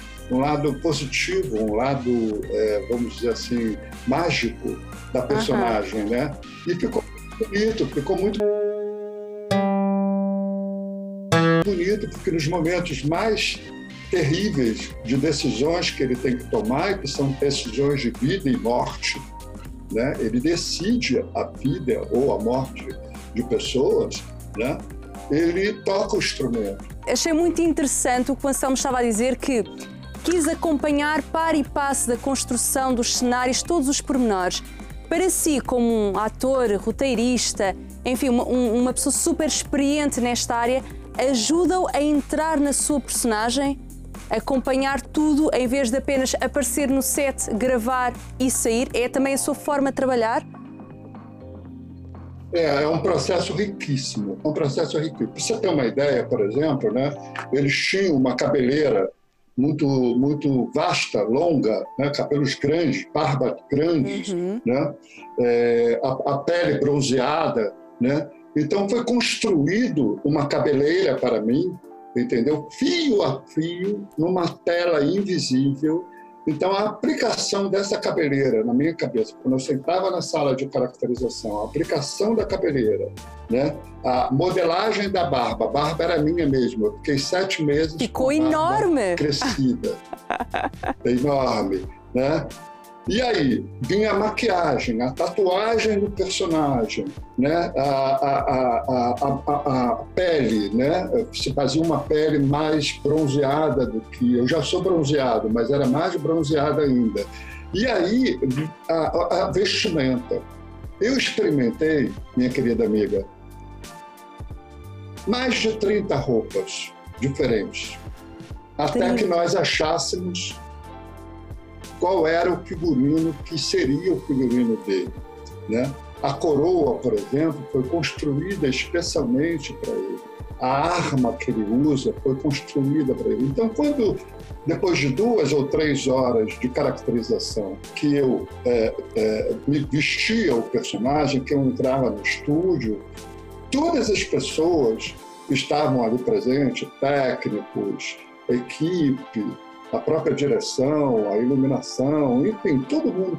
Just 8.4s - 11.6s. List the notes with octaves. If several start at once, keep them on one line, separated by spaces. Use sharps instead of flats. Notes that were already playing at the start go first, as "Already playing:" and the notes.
Already playing: G#3
G3
E3